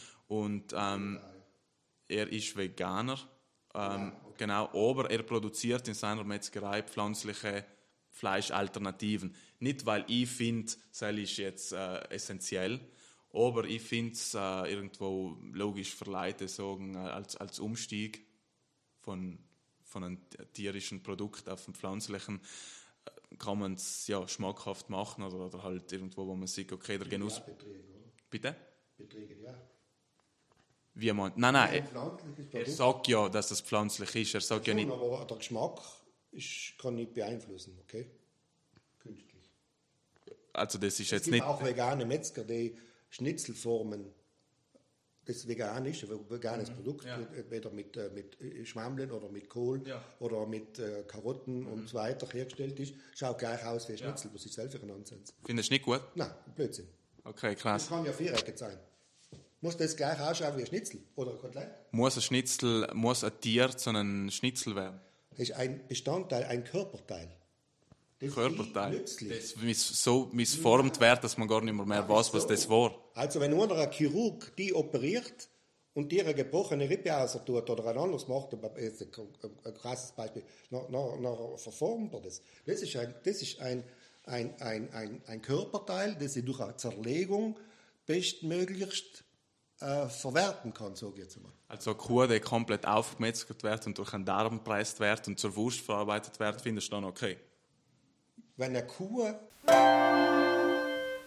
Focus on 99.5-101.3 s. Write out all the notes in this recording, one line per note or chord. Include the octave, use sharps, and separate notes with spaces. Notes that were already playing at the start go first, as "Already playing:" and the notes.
A#2 D4 C5 E5 G5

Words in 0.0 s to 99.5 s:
Und ähm, er ist Veganer. Ähm, ja, okay. Genau, aber er produziert in seiner Metzgerei pflanzliche Fleischalternativen. Nicht, weil ich finde, das ist jetzt äh, essentiell, aber ich finde es äh, irgendwo logisch für Leute sagen, äh, als, als Umstieg von, von einem tierischen Produkt auf ein pflanzlichen äh, kann man es ja, schmackhaft machen oder, oder, halt irgendwo, wo man sieht, okay, der Genuss... Ja, Beträge, Bitte? Beträge, ja. Wie man, nein, nein, er, er sagt ja, dass es pflanzlich ist. Er sagt ja, ja nicht... Aber der Geschmack ist, kann nicht beeinflussen, okay? Künstlich. Also das ist es jetzt gibt nicht... auch vegane Metzger, die Schnitzelformen, das ist veganisch, ein veganes mhm. Produkt, ja. entweder mit, äh, mit Schwammeln oder mit Kohl ja. oder mit äh, Karotten mhm. und so weiter hergestellt ist, schaut gleich aus wie ein Schnitzel, ja. was ist selber ein Nonsens. Findest du nicht gut? Nein, Blödsinn. Okay, krass. Das kann ja viereckig sein. Muss das gleich ausschauen wie ein Schnitzel oder ein Kotelett? Muss ein Schnitzel, muss ein Tier zu einem Schnitzel werden? Das ist ein Bestandteil, ein Körperteil. Das Körperteil. Das miss, so missformt wird, dass man gar nicht mehr, mehr weiß, was das war. Also wenn einer ein Chirurg die operiert und dir eine gebrochene Rippe tut oder ein anderes macht, jetzt ein krasses Beispiel, dann verformt er das. Das ist ein, das ist ein, ein, ein, ein, ein Körperteil, das sie durch eine Zerlegung bestmöglichst äh, verwerten kann, sage ich jetzt mal. Also eine Kuh, die komplett aufgemetzelt wird und durch einen Darm gepresst wird und zur Wurst verarbeitet wird, findest du dann okay? Wenn eine Kuh,